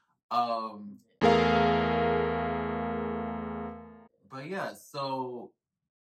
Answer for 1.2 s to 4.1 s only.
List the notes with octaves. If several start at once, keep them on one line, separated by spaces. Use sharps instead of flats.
E2 A3 G#4 A#4 F5